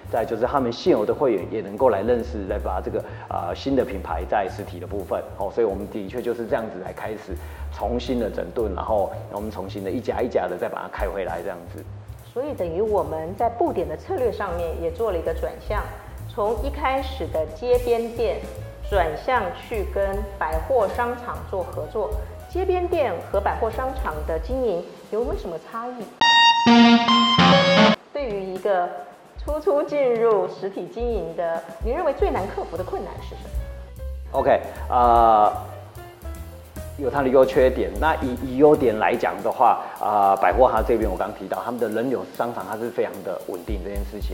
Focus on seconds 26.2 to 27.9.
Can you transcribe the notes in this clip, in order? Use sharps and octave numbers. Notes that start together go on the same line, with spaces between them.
A#5
A#3
C6
F2
C#5
G#3 A3